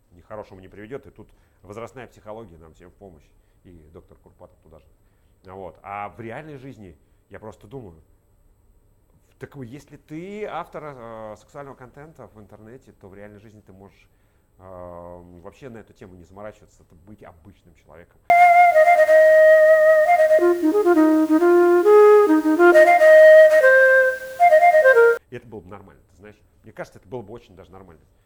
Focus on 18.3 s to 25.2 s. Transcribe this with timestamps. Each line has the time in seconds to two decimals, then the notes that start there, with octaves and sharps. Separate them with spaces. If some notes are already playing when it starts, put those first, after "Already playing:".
Already playing: F5
18.74 D#5
18.85 F5
18.97 D#5
19.07 D#5
20.07 F5
20.18 D#5
20.29 D#5
20.40 F4
20.62 D#4
20.73 G#4
20.84 F4
20.95 D#4
21.28 D#4
21.40 F4
21.84 G#4
22.28 D#4
22.43 D#4
22.58 F4
22.73 D#5
22.86 F5
23.00 D#5
23.50 D#5
23.62 C5
24.40 F5
24.51 D#5
24.61 F5
24.72 D#5
24.84 C5
24.95 A#4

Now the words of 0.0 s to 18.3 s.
Ни к хорошему не приведет. И тут возрастная психология нам всем в помощь. И доктор Курпатов туда же. Вот. А в реальной жизни я просто думаю, так если ты автор э, сексуального контента в интернете, то в реальной жизни ты можешь э, вообще на эту тему не заморачиваться, это быть обычным человеком.